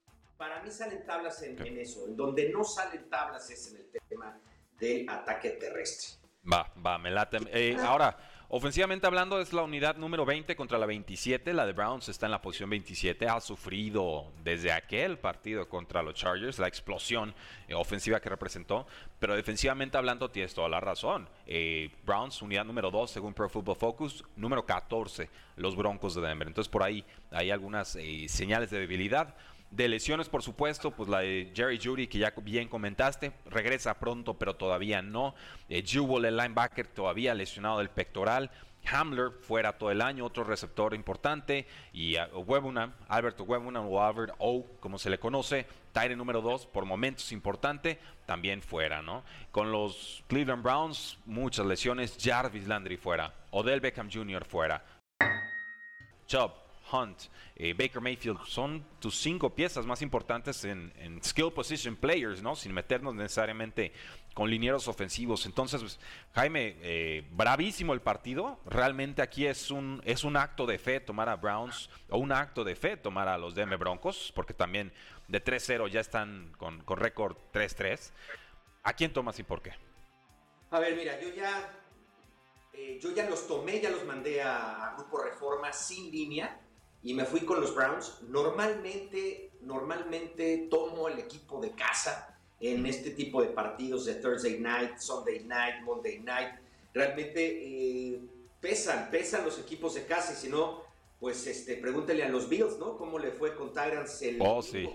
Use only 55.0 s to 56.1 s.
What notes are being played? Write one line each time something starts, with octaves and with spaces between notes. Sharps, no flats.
A#6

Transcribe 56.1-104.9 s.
Chubb, Hunt, eh, Baker Mayfield, son tus cinco piezas más importantes en, skill position players, ¿no? Sin meternos necesariamente con linieros ofensivos. Entonces, pues, Jaime, eh, bravísimo el partido. Realmente aquí es un, es un acto de fe tomar a Browns, o un acto de fe tomar a los Denver Broncos, porque también de 3-0 ya están con, con récord 3-3. ¿A quién tomas y por qué? A ver, mira, yo ya eh, yo ya los tomé, ya los mandé a, Grupo Reforma sin línea y me fui con los Browns. Normalmente, normalmente tomo el equipo de casa en este tipo de partidos de Thursday night, Sunday night, Monday night. Realmente eh, pesan, pesan los equipos de casa y si no, pues este, pregúntele a los Bills, ¿no? ¿Cómo le fue con Tyrants el oh, sí.